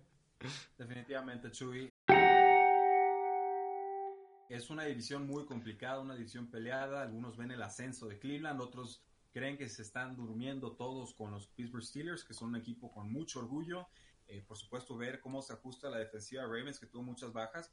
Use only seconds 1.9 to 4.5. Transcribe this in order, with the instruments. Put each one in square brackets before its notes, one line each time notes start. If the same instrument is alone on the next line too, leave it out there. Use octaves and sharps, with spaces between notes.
[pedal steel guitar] G4 F#5 A#5